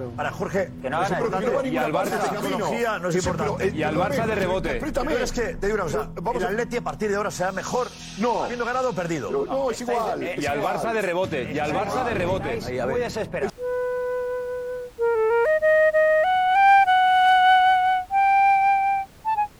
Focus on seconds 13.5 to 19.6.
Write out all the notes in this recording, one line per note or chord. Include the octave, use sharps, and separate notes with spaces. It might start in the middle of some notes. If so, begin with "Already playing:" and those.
B4
A#4
A4
A#4
D#5
D#5
D#5
F#5
G5
F#5
G5
A5
G#5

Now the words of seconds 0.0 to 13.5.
Para Jorge, que no, y al Barça importante. Y al Barça de rebote. Pero es que te digo una cosa, el Atleti a partir de ahora será mejor no. habiendo ganado o perdido. No, es igual. Y al Barça de rebote, y al Barça de rebote. Muy desesperado.